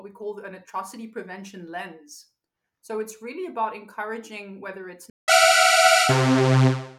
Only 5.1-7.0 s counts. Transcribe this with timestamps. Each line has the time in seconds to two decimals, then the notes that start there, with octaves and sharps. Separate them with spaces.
5.28 E5 F#5 F6 D7
6.09 C3